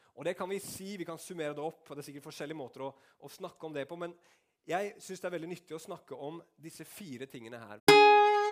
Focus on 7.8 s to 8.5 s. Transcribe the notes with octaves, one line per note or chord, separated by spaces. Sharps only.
G#4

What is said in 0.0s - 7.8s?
Og det kan Vi si, vi kan summere det opp, og det er sikkert forskjellige måter å, å snakke om det på, men jeg syns det er veldig nyttig å snakke om disse fire tingene her.